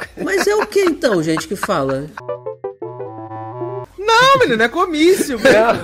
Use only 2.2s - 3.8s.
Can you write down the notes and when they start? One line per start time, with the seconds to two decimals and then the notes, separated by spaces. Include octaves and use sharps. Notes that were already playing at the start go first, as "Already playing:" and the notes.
Already playing: B2
2.29 B4 D5
2.46 A4 C5
2.64 G4 B4
2.82 B2 F4 A4
2.99 G4 B4
3.06 A2
3.18 E4
3.29 A2
3.36 E4
3.53 B2
3.61 F4
3.69 G4